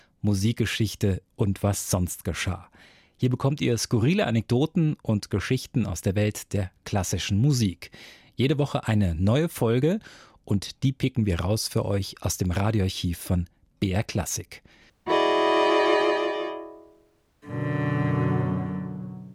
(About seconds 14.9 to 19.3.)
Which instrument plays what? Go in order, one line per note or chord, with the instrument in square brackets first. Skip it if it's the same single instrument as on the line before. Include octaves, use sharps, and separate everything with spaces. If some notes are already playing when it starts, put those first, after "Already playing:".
[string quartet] E4 F#4 G#4 D5 D#5
[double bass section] F#2 B2 F#3 [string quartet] D3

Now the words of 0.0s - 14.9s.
Musikgeschichte und was sonst geschah. Hier bekommt ihr skurrile Anekdoten und Geschichten aus der Welt der klassischen Musik. Jede Woche eine neue Folge und die picken wir raus für euch aus dem Radioarchiv von BR Klassik.